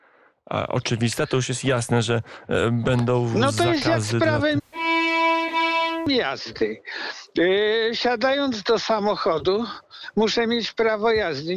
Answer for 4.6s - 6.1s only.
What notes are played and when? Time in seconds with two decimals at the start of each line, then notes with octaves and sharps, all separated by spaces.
4.78 E4
5.51 E4